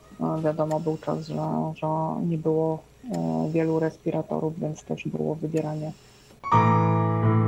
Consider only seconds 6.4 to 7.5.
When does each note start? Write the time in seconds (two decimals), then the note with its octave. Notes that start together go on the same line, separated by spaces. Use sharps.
6.44 C#6
6.52 A2 E3 A#5 D6
7.23 A2 E3